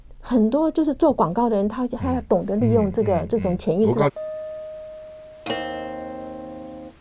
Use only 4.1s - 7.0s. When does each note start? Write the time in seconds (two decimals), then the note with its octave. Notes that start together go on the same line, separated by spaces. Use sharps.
4.16 D#5
5.46 D#2 C4